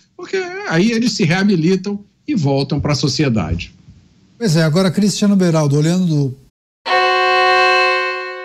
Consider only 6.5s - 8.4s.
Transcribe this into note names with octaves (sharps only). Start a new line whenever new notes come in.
F#4 C5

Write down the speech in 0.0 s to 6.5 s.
Porque aí eles se reabilitam e voltam para a sociedade. Pois é, agora, Cristiano Beraldo, olhando